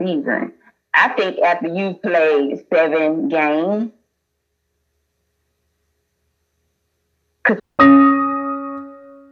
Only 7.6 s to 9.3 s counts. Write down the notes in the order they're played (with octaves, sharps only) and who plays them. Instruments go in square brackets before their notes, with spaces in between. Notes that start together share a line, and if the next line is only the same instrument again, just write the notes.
[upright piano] C#4 D#6 A#6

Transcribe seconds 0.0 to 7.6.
season. I think after you play seven games, because